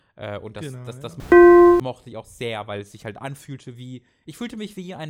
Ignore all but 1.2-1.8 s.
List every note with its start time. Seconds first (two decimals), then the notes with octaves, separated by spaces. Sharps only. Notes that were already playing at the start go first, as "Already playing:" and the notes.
1.32 F4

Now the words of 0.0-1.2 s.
Äh, und das, Genau, das, das ja.